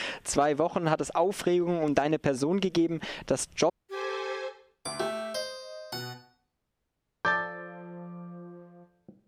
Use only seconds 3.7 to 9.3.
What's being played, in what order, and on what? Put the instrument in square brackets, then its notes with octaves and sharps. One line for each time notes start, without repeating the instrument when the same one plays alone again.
[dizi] G4 [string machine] A4 C5 G#5
[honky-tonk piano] D2 [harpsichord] D6
[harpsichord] A3 [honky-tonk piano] G4
[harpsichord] C5 [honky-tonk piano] D#5
[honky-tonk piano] B2 [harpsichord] F#5
[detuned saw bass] F3 [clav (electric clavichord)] A4 D5 A5 [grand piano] D6 G6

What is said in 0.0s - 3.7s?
zwei Wochen hat es Aufregung um deine Person gegeben. Das